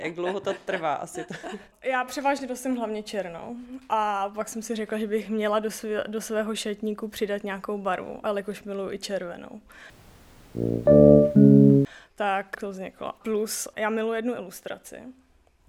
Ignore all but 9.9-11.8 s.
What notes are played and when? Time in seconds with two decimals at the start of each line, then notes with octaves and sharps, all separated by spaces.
10.55 A#1
10.87 D2 D5
11.36 C#3 G#3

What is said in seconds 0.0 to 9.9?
Jak dlouho to trvá asi to? Já převážně nosím hlavně černou a pak jsem si řekla, že bych měla do, svě, do svého šatníku přidat nějakou barvu, ale jakož miluji i červenou.